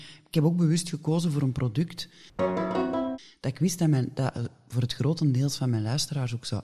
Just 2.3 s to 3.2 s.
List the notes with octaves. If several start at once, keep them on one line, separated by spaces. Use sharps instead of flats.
F#2 C#4
E3 E4
E4
C4 F#4
C4 E4